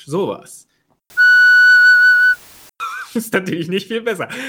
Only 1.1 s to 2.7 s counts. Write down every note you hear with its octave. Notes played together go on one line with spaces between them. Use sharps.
F#6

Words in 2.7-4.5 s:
ist natürlich nicht viel besser.